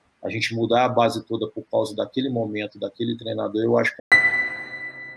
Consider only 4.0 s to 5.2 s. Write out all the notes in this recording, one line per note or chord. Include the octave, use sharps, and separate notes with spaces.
B6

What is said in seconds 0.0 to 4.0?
a gente mudar a base toda por causa daquele momento, daquele treinador, eu acho que